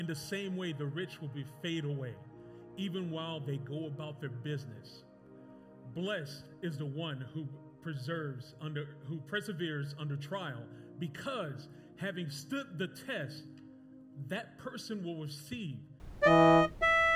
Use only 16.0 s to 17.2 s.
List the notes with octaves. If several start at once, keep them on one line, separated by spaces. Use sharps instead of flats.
D5
E3 D#5
E5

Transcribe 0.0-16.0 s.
the same way, the rich will be fade away, even while they go about their business. Blessed is the one who preserves under who perseveres under trial, because having stood the test, that person will receive